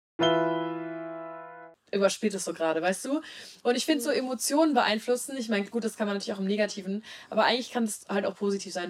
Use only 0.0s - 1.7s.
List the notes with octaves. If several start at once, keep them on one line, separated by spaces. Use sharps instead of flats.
E3 F4 B4 E5 G7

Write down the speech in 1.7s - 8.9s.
überspielt es so gerade, weißt du? Und ich finde so Emotionen beeinflussen, ich meine, gut, das kann man natürlich auch im Negativen, aber eigentlich kann es halt auch positiv sein.